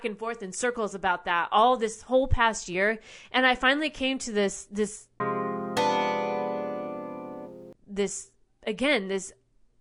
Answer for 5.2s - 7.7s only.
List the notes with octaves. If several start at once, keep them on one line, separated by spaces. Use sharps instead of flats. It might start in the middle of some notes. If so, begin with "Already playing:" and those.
Already playing: C3 F3 G#3
B3 D4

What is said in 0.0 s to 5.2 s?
and forth in circles about that all this whole past year. And I finally came to this, this,